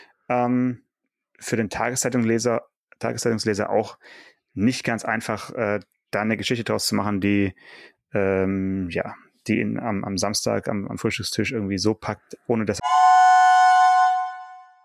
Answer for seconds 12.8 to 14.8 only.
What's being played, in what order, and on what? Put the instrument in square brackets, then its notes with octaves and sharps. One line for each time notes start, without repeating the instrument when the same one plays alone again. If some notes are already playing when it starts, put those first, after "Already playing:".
[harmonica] F#5 A5 C6